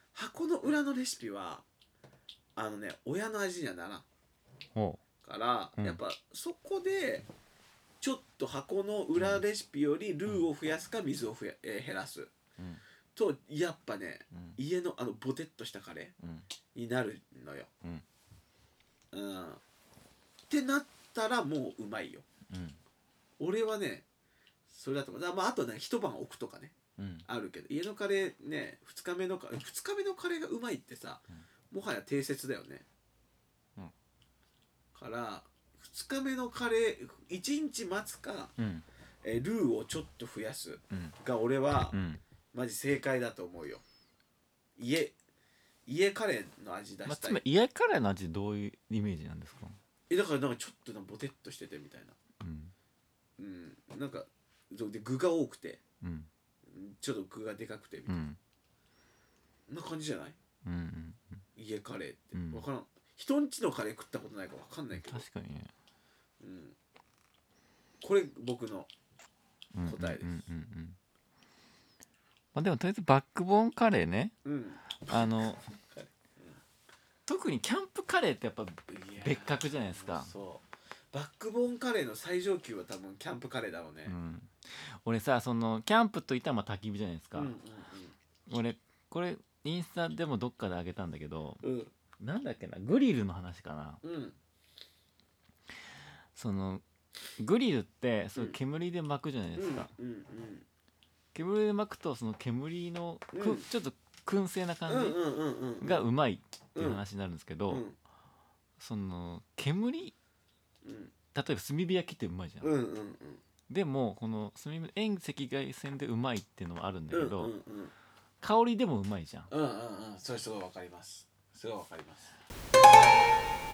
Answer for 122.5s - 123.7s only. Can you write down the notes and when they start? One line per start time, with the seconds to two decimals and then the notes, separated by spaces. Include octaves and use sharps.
122.74 C5
122.84 G#5
122.93 A4
123.03 A#4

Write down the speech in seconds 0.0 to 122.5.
箱の裏のレシピはあのね親の味にはならん。ほから、うん。やっぱそこでちょっと箱の裏レシピよりルーを増やすか水を増や、えー減らす。とやっぱねうん。家のあのボテッとしたカレうん。ーになるのよ、うん。うん、ってなったらもううまいよ。うん。俺はねそれだと思う。だまああとね一晩置くとかね。うん。あるけど家のカレーね2日目のか2日目のカレーがうまいってさ、もはや定説だよね、うん。から 2日目のカレー1日待つか、うん。えールーをちょっと増やすうん。が俺は、うん。マジ正解だと思うよ。家家カレーの味出まあしたい、つまり家カレーの味どういうイメージなんですか？えだからなんかちょっとなボテッとしててみたいな。うん。うん。なんかそうで具が多くて。うん。ちょっと具がでかくてみたいな、うん。な感じじゃない？うんうん家カレーって、うん。分からん。人んちのカレー食ったことないから分かんないけど、確かにね。うん、これ僕のうん答えですうんうんうん。まあでもとりあえずバックボーンカレーね。うん。あの特にキャンプカレーってやっぱ別格じゃないですか。そう。バックボーンカレーの最上級は多分キャンプカレーだろうね。うん。俺さそのキャンプといったらまあ焚き火じゃないですか、うんうん俺これインスタでもどっかであげたんだけどうん。うんなんだっけなグリルの話かな。うん。そのグリルってそううん。煙で巻くじゃないですか、うんうん。煙で巻くとその煙のく、うん。ちょっと燻製なうん感じがうまいっていう話になるんですけど、うん。その煙うん。例えば炭火焼きってうまいじゃん、でもこの炭火遠赤外線でうまいっていうのはあるんだけど、香りでもうまいじゃん。うんうんうん。それすごいわかります。すごいわかります。